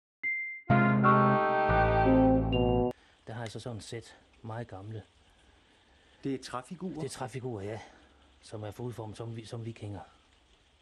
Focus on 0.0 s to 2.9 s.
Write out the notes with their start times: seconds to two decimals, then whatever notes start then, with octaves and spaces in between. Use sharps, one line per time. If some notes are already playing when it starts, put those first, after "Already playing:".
0.23 C7
0.70 C3 G#3 F4 F5
1.04 A3 D#4 G4 C#6 E6 F6
1.69 A1 D6 F#6
2.06 C4 F#4
2.53 B2 F7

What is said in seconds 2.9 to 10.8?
Der har jeg så sådan et sæt meget gamle. Det er træfigurer. Det er træfigurer, ja, som er udformet som, som vikinger.